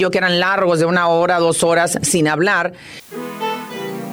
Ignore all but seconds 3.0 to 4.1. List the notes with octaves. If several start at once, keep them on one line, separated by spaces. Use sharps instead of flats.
E3 G#3 B3 G#4
A4
C#3 E3 G3 A#3 B4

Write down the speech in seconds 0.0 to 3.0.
yo que eran largos de una hora, dos horas sin hablar,